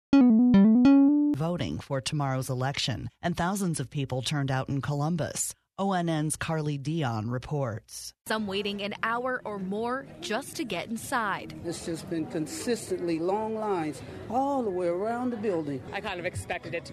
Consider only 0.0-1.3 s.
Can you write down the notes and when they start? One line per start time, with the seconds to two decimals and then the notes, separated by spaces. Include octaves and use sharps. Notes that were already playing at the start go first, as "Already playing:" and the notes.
0.13 C#4
0.21 B3
0.30 A3
0.39 B3
0.54 G3
0.65 A3
0.75 B3
0.85 C#4
1.08 D4